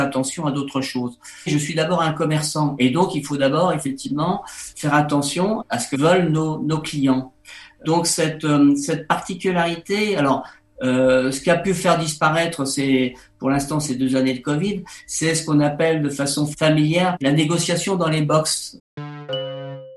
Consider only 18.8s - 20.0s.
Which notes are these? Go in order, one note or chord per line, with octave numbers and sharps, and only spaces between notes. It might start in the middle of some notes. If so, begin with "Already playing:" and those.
D3
C#3 C5 F#7